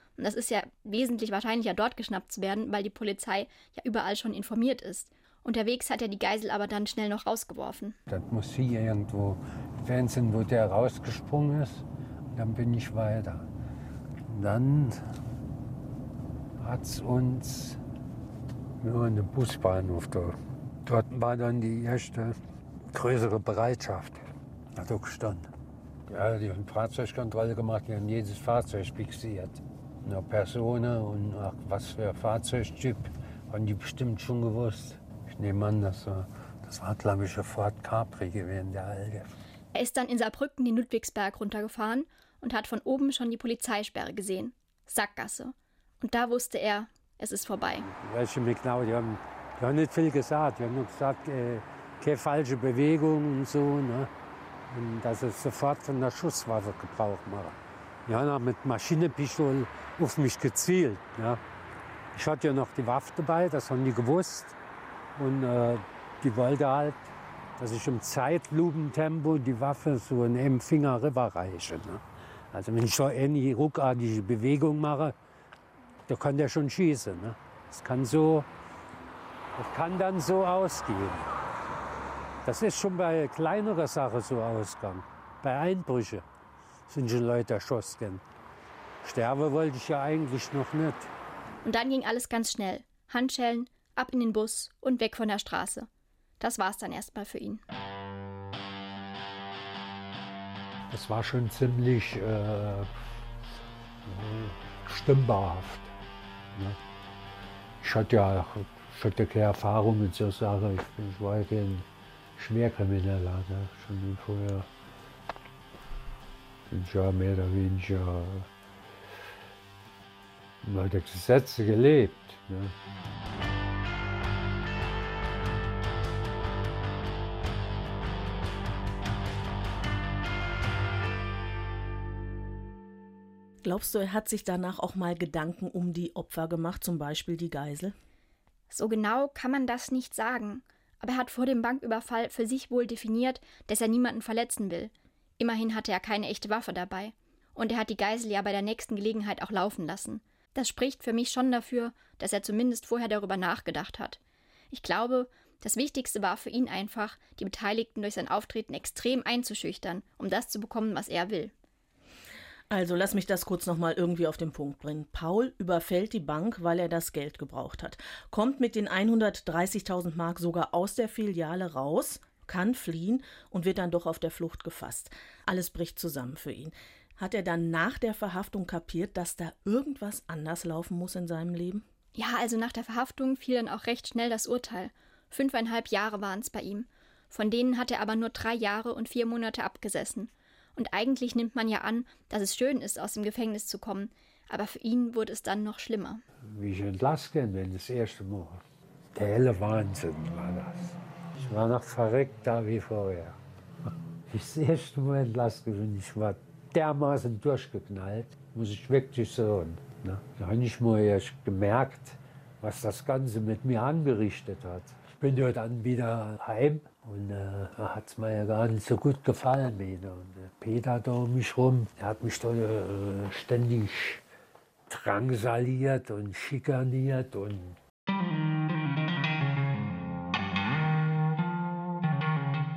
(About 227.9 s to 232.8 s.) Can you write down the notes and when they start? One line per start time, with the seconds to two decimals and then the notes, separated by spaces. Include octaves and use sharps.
228.09 G3
228.20 F3
228.30 D#3
228.69 F3
228.75 D#3
228.86 C#3
228.97 D#3
229.08 F3
229.17 C#3
229.24 D#3
229.41 C#3
229.57 C#3
229.74 G#2
229.90 F2
230.33 G#2
230.39 G2
230.52 F2
230.56 G2
230.73 D#3
231.39 F3
232.04 D#3
232.12 C#3
232.21 D#3
232.36 C#3
232.54 D#3